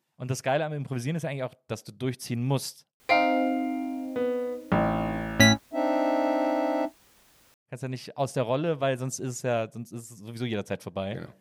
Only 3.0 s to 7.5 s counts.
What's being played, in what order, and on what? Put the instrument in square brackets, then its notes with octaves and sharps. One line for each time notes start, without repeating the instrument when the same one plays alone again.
[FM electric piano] C4 D#4 [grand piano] F5 C7 D7
[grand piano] B3
A1
[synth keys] A2 C#4 B6
[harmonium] C4 D4 D#4 E5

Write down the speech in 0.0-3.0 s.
Und das Geile am Improvisieren ist eigentlich auch, dass du durchziehen musst.